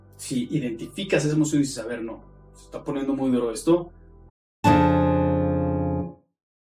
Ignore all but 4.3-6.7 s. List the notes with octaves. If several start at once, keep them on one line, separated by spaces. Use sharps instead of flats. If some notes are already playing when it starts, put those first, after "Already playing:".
F2 C#3 F3 D4 A5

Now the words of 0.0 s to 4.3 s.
Si identificas esa emoción y dices, a ver, no, se está poniendo muy duro esto,